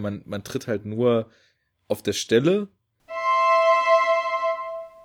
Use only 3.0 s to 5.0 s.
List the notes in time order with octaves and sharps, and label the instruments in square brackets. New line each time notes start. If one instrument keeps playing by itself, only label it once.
[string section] E5 C6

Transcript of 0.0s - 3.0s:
man, man tritt halt nur auf der Stelle,